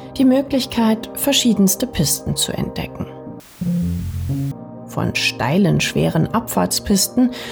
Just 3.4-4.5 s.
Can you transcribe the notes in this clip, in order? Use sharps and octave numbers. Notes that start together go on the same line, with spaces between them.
F#3
C#3 F3
F2
F1
F1
C#3 C#4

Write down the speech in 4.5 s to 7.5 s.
Von steilen, schweren Abfahrtspisten